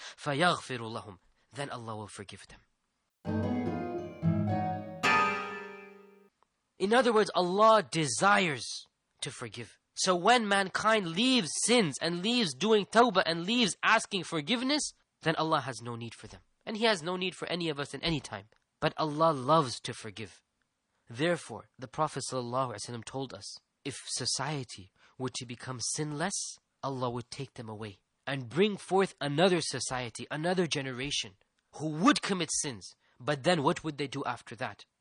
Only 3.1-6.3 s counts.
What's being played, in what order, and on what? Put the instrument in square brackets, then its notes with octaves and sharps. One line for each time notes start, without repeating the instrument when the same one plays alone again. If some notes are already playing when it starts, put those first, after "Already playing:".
[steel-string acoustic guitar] G2 A3 D#4
B3 G#4 C#5
D#4 F4
D5
G#2 E3
D#4 C#5 F#5
[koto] G3 G4 G#4 A#4 D5 A5